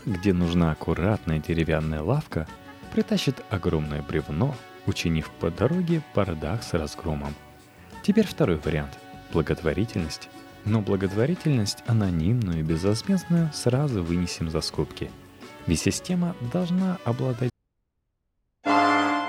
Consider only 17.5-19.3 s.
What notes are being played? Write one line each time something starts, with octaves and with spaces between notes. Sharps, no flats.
G#2 D4 F5 A5 C6